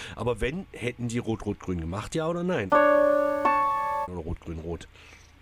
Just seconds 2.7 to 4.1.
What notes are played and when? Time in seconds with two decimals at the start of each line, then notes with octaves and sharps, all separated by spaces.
2.72 D4 C#5
3.45 A5 C#6